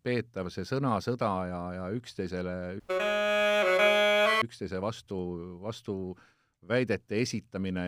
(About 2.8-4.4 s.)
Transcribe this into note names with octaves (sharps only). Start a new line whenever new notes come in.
F#3
G#3
F#3
G#3
A3